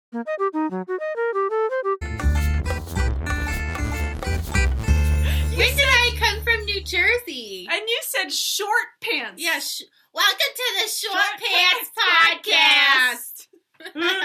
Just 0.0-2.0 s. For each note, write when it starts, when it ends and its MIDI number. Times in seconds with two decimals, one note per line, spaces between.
0.13 0.21 58
0.26 0.35 75
0.39 0.48 67
0.53 0.69 63
0.71 0.82 54
0.88 0.98 66
1.00 1.15 75
1.16 1.33 70
1.34 1.48 67
1.50 1.69 69
1.70 1.80 72
1.84 1.93 67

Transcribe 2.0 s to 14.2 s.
Where did I come from? New Jersey. And you said short pants. Yeah. Sh- welcome to the Short, Pants Podcast.